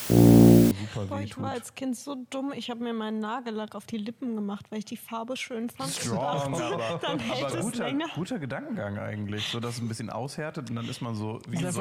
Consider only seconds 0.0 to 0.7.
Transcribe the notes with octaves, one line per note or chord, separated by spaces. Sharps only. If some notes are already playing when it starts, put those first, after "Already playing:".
A#1